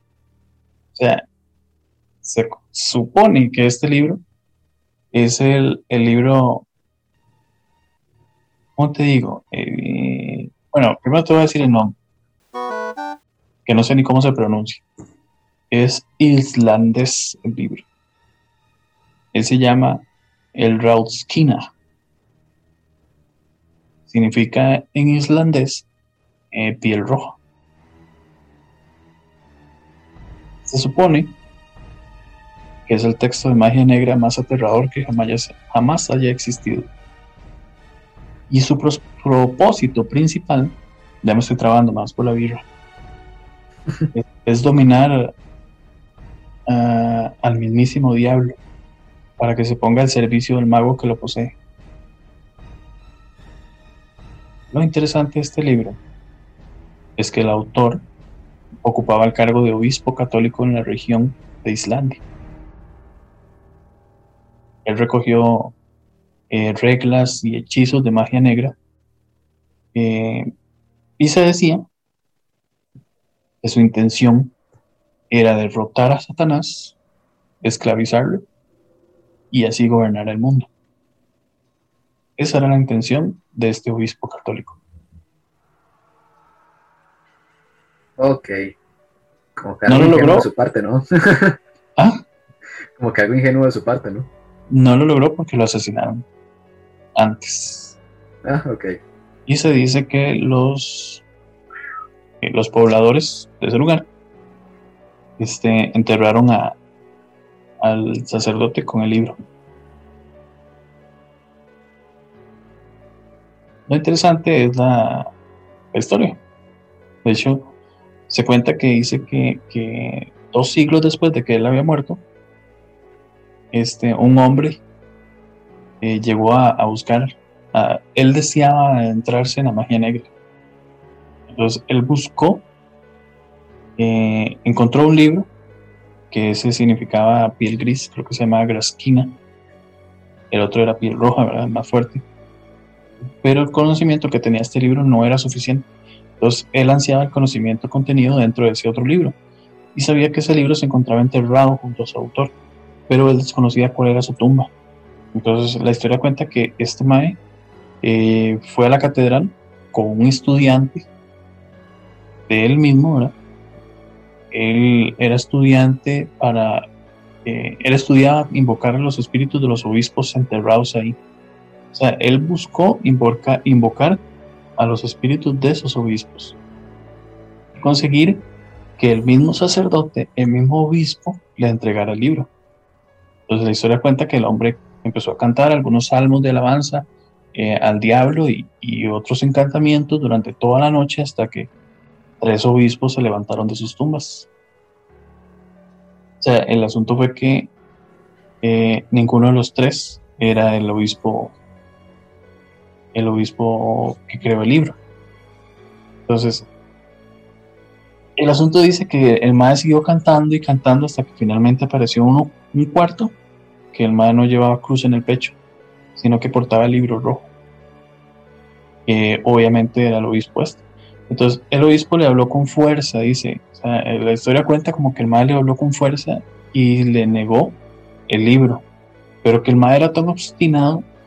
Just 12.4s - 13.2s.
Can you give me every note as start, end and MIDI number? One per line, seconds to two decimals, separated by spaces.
12.54 12.70 59
12.54 12.70 66
12.54 12.70 85
12.70 12.90 57
12.70 12.90 71
12.97 13.12 62
12.97 13.12 79